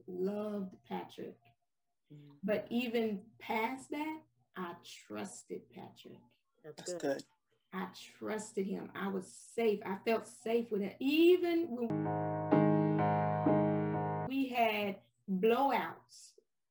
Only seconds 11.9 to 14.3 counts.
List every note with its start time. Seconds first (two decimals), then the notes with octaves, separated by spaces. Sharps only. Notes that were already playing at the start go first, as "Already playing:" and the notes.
Already playing: G#2 D#3 G#3
12.05 G#2
12.51 D#3 G#3
12.98 G#2
13.46 D#3 G#3
13.93 G#2